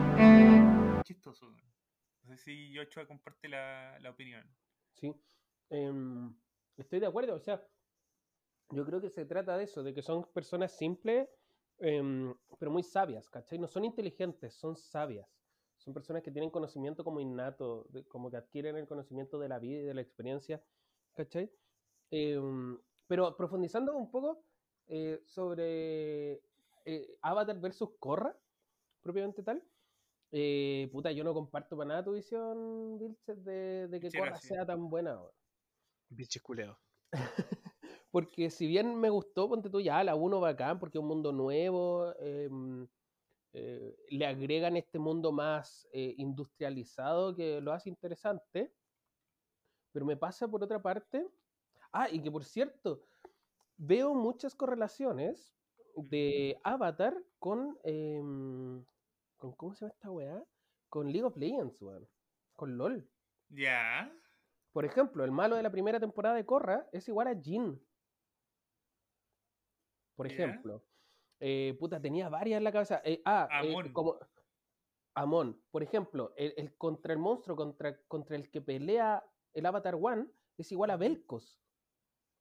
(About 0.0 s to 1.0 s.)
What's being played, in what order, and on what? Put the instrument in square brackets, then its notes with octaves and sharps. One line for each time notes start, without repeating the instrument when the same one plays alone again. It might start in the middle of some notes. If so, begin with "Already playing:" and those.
Already playing: [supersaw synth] F2 D3 G3 B3
[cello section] A3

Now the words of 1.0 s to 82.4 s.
chistoso. No sé si Yochoa comparte la, la opinión. Sí, em, estoy de acuerdo. O sea, yo creo que se trata de eso, de que son personas simples, em, pero muy sabias, ¿cachai? No son inteligentes, son sabias. Son personas que tienen conocimiento como innato, como que adquieren el conocimiento de la vida y de la experiencia, ¿cachai? Em, pero profundizando un poco eh, sobre eh, Avatar versus Korra, propiamente tal, eh, puta, yo no comparto para nada tu visión, Vilches, de, de que Korra sea tan buena. Vilches culeo. porque si bien me gustó, ponte tú ya, la 1 bacán, porque es un mundo nuevo, em, eh, le agregan este mundo más industrializado que lo hace interesante. Pero me pasa por otra parte. Ah, y que por cierto, veo muchas correlaciones de Avatar con, em, con. ¿Cómo se llama esta weá? Con League of Legends, weón. Con LOL. Ya. Por ejemplo, el malo de la primera temporada de Korra es igual a Jin. Por ejemplo. Eh, puta, tenía varias en la cabeza. Eh, ah, eh, Amon. como. Amon. Por ejemplo, el, contra el monstruo contra, contra el que pelea el Avatar One es igual a Belcos.